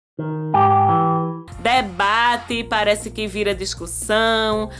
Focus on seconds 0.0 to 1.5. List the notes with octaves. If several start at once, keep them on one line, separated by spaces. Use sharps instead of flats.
D#3
G#2 G4
E3